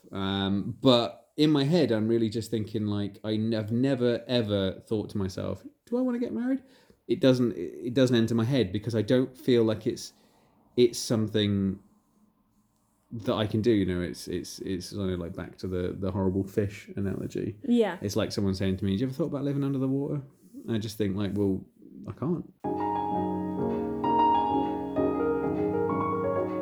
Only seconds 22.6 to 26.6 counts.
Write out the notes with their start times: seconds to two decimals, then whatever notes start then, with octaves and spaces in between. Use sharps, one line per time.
22.64 F#2 C#3 F#3 D#4 G#5
22.80 A#5
22.95 G#5
23.11 F#2 C#3 F#3 D#4
23.57 D#2 C#3 A#3 C#4
24.04 D#2 C#3 A#3 C#4 A#5
24.19 A#5
24.34 G#5
24.50 D#2 C#3 F#3 C#4
24.96 D#2 C#3 F#3 C#4 D#5
25.15 G#4
25.19 A#4
25.43 G#1 F#2 C#3 G#4
25.58 G#4
25.73 A#4
25.89 G#1 F#2 C#3 C#6
26.00 C#6
26.12 A#4
26.24 C#5
26.35 F#3 D#4 C#5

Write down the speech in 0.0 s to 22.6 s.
Um, but in my head, I'm really just thinking like I n- I've never ever thought to myself, do I want to get married? It doesn't. It doesn't enter my head because I don't feel like it's it's something that I can do. You know, it's it's it's know, like back to the the horrible fish analogy. Yeah. It's like someone saying to me, "Do you ever thought about living under the water?" I just think like, well, I can't.